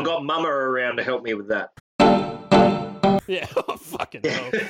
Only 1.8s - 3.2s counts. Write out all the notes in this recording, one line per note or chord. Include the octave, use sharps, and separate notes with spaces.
G3 D4 F4 A4
G3 D4 F4 A4
G3